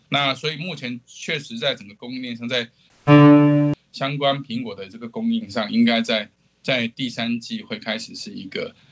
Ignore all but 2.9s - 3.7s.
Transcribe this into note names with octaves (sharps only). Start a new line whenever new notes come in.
D3